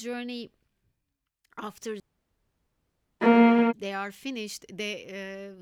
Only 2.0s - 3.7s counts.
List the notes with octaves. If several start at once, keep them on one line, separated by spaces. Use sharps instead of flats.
A#3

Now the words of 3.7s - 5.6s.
they are finished, they uh,